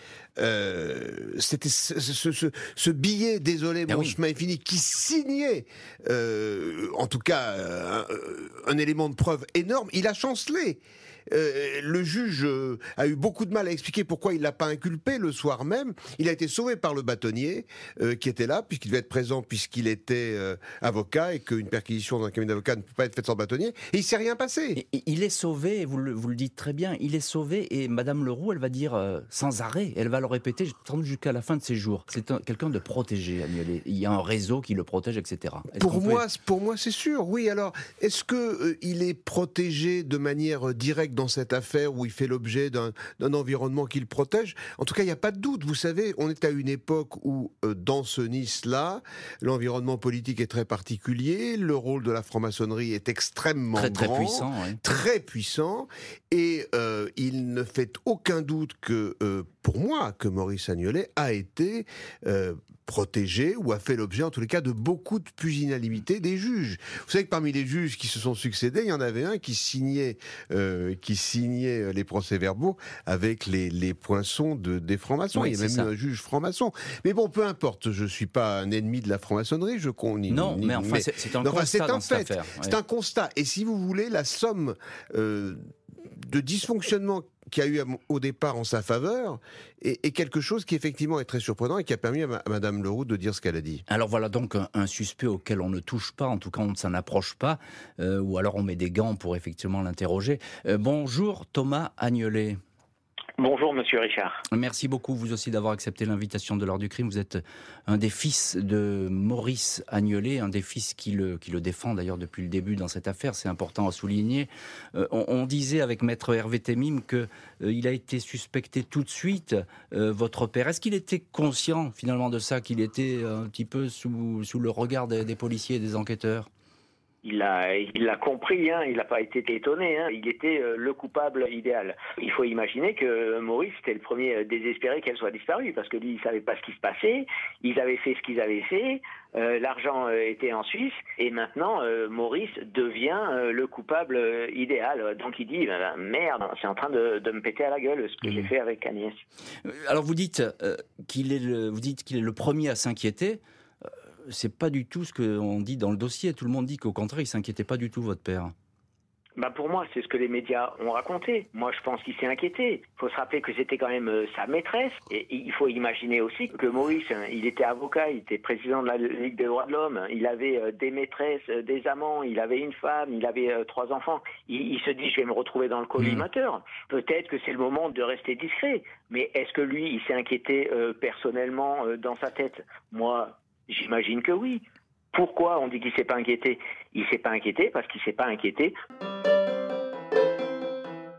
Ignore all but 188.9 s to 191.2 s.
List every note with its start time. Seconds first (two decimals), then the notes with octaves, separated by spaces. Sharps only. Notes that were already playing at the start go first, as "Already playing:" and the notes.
Already playing: C4
189.01 G3
189.24 G3 D5
189.47 C4
189.69 C4
189.93 E3
190.12 A4
190.16 E3 C5
190.39 C4
190.61 C4
190.84 E3